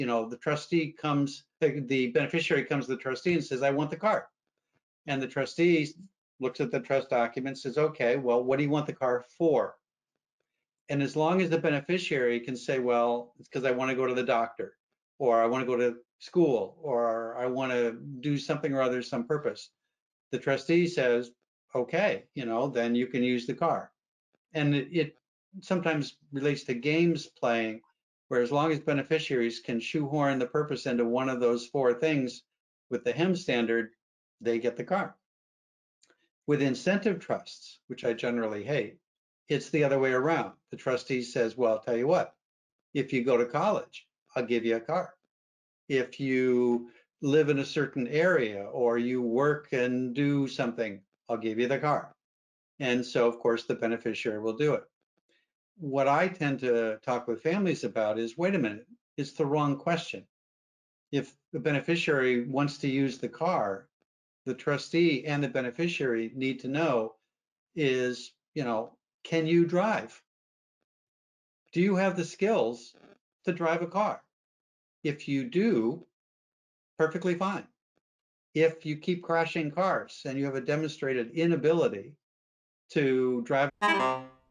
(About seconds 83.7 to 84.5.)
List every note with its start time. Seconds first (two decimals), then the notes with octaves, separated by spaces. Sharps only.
83.82 G#3
83.88 E4
83.94 G3
83.99 C3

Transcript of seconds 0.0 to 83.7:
know, the trustee comes, the beneficiary comes to the trustee and says, I want the car. And the trustee looks at the trust document, says, okay, well, what do you want the car for? And as long as the beneficiary can say, well, it's because I want to go to the doctor, or I want to go to school, or I want to do something or other, some purpose, the trustee says, okay, you know, then you can use the car. And it, it sometimes relates to games playing, where as long as beneficiaries can shoehorn the purpose into one of those four things with the HEM standard, they get the car. With incentive trusts, which I generally hate, it's the other way around. The trustee says, well, I'll tell you what, if you go to college, I'll give you a car. If you live in a certain area or you work and do something, I'll give you the car. And so, of course, the beneficiary will do it. What I tend to talk with families about is, wait a minute, it's the wrong question. If the beneficiary wants to use the car, the trustee and the beneficiary need to know is, you know, can you drive? Do you have the skills to drive a car? If you do, perfectly fine. If you keep crashing cars and you have a demonstrated inability to drive